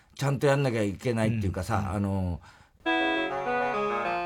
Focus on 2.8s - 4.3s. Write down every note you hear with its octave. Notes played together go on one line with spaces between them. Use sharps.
B3 E4
C#3
F#3
C#3
B3
C#3
G#3
A#2
F3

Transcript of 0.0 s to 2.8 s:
ちゃんとやんなきゃいけないっていうかさ、あの、